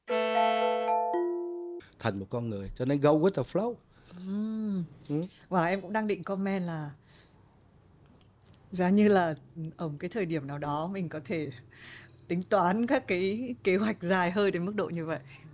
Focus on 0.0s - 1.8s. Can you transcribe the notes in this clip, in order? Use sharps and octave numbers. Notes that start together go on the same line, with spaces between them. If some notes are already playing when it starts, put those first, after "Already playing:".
A3 B4
F5 A5
B4
F5 A5
F4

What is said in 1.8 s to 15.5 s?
thành một con người cho nên go with the flow uhm. ừ. và em cũng đang định comment là giá như là ở một cái thời điểm nào đó mình có thể tính toán các cái kế hoạch dài hơi đến mức độ như vậy.